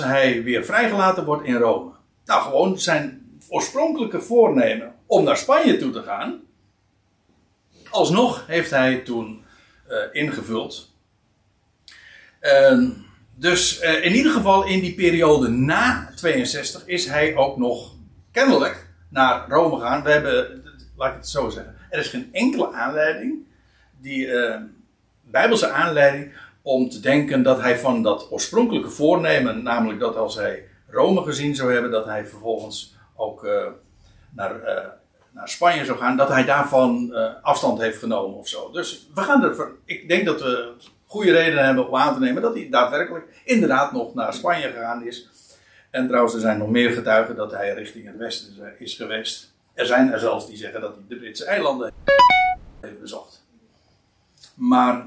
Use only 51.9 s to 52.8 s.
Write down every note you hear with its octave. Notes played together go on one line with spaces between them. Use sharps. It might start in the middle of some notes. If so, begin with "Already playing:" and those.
C#5
B5
F#5